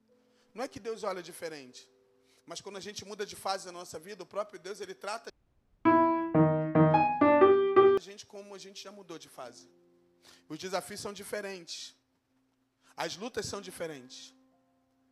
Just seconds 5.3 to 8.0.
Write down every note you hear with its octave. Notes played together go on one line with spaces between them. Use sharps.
E4
D#3
D#3
G#5
D4
G4
G4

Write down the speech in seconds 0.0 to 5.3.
Não é que Deus olha diferente, mas quando a gente muda de fase na nossa vida, o próprio Deus ele trata